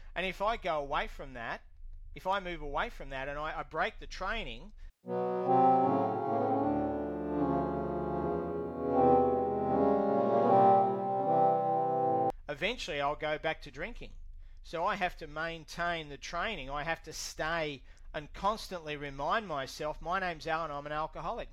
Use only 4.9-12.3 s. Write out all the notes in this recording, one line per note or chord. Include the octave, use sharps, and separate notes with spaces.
B2 F#3 B3
C3 F#3 C4
A2 C#3 C#4
A2
A#3
B3
C4
C#4
D2 D3 D4
F3
D2 C#3 C#4
F3
E2
B2
E2 C3 C4
G#3
C#3 G3 C#4
A#2
G#3
A3
A#3
B3
C3 G3 C4
G3
C#4
C3 E3 C4
E3
A2